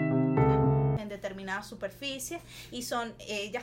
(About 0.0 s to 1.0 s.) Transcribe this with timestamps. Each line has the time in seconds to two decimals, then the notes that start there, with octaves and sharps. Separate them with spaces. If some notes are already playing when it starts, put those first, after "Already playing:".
Already playing: C3 D#3 E5
0.11 C3
0.37 C#2 A4
0.64 C#2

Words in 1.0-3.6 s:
en determinadas superficies y son ellas